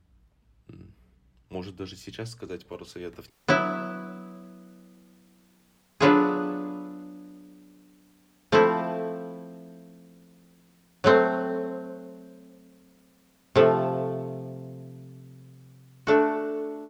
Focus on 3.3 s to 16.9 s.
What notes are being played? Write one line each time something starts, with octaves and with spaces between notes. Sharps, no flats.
F#3 B3 E4
F#3 B3 D4 F4 G#4
F3 A3 C4 E4
F#3 A3 C4
C3 F3 A3
A3 D4 F#4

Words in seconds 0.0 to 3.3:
Может даже сейчас сказать пару советов.